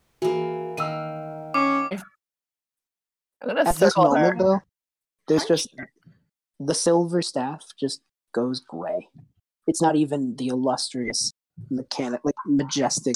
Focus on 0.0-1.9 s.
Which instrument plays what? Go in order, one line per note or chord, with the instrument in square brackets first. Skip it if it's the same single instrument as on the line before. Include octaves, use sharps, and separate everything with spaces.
[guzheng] E3 A#3 [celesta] F#4 G#4
[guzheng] D#3 A#3 [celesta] E6 D#7
[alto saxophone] C#4 [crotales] D6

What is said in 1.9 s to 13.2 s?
yeah. I'm gonna At this circle her. though, there's Punch just her. the silver staff just goes gray. It's not even the illustrious mechanic, like majestic